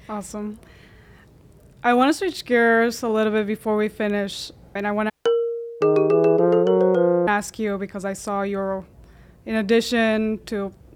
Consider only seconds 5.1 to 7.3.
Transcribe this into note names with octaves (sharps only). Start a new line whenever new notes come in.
A#4
D#3 G#4
G4
E3 G#4
G#4
F3 A4
A4
F#3 A#4
C5
F3 B4